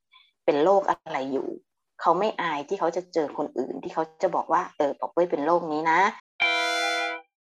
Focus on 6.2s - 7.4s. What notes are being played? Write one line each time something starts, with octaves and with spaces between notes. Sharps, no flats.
E4 B4 F5 G5